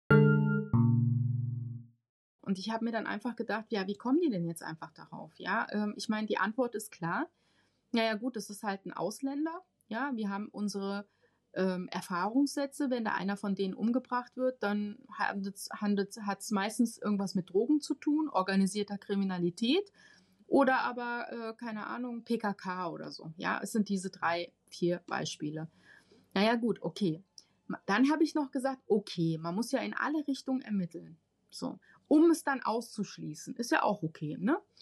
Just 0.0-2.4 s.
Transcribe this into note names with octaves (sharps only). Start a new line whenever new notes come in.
D3 G#3 A4 F6
A#2 C#3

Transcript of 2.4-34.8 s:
Und ich habe mir dann einfach gedacht, ja, wie kommen die denn jetzt einfach darauf? Ja, ähm, ich meine, die Antwort ist klar. Naja, gut, es ist halt ein Ausländer. Ja, wir haben unsere ähm, Erfahrungssätze. Wenn da einer von denen umgebracht wird, dann hat es meistens irgendwas mit Drogen zu tun, organisierter Kriminalität oder aber, äh, keine Ahnung, PKK oder so. Ja, es sind diese drei, vier Beispiele. Naja, gut, okay. Dann habe ich noch gesagt, okay, man muss ja in alle Richtungen ermitteln. So, um es dann auszuschließen, ist ja auch okay, ne?